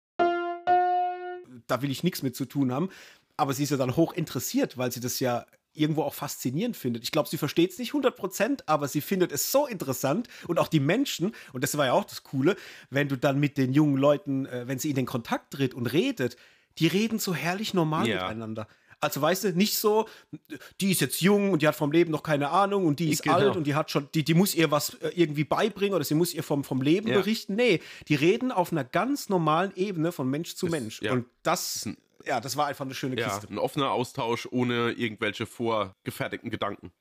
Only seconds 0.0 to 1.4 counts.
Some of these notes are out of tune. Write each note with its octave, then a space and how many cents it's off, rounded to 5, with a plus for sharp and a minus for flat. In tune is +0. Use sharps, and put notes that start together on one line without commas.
F4 -15
F4 +45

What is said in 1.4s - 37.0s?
da will ich nichts mit zu tun haben. Aber sie ist ja dann hoch interessiert, weil sie das ja irgendwo auch faszinierend findet. Ich glaube, sie versteht es nicht 100%, aber sie findet es so interessant und auch die Menschen, und das war ja auch das Coole, wenn du dann mit den jungen Leuten, äh, wenn sie in den Kontakt tritt und redet, die reden so herrlich normal ja. miteinander. Also weißt du, nicht so, die ist jetzt jung und die hat vom Leben noch keine Ahnung und die ist genau. alt und die hat schon, die, die muss ihr was äh, irgendwie beibringen oder sie muss ihr vom, vom Leben ja. berichten. Nee, die reden auf einer ganz normalen Ebene von Mensch zu Mensch. Ja. Und das ja, das war einfach eine schöne ja, Kiste. Ein offener Austausch ohne irgendwelche vorgefertigten Gedanken.